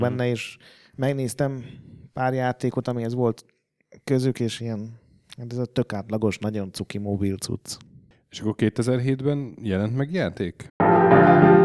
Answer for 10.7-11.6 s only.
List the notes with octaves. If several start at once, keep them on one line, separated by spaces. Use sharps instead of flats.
A1 G2 F3 A4
G4
A1 G2 D3 F3 F4
F4
F3 G4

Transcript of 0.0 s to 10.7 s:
benne, és megnéztem pár játékot, amihez volt közük, és ilyen, hát ez a tök átlagos, nagyon cuki mobil cucc. És akkor 2007-ben jelent meg játék?